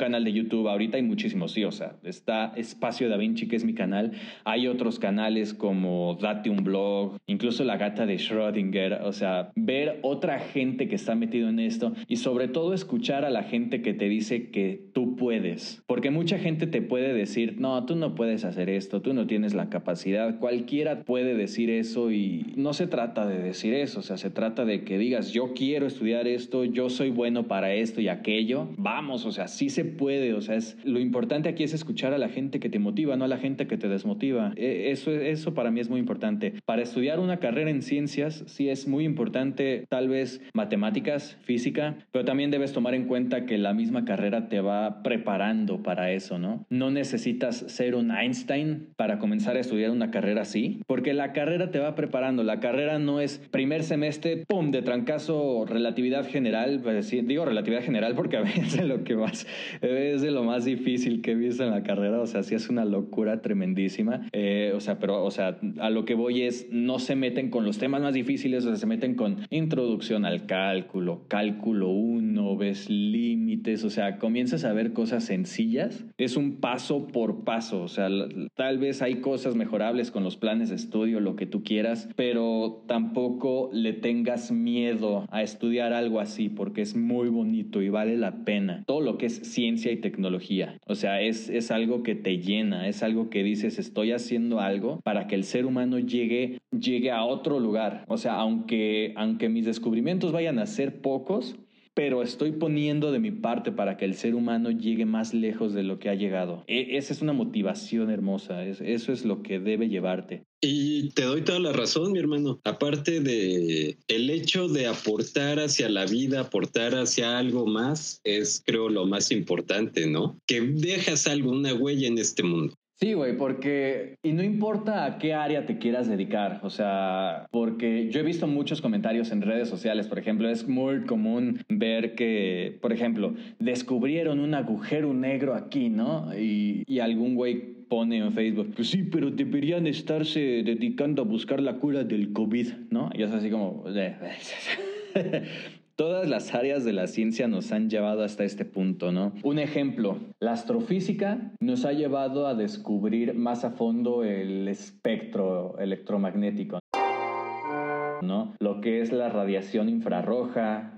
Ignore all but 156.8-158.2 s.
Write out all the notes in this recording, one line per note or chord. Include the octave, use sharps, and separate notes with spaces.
A#2 G4 G#4 C5 A#5 C6 C7 D7
D3 F#5 C6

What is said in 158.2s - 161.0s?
¿no? Lo que es la radiación infrarroja,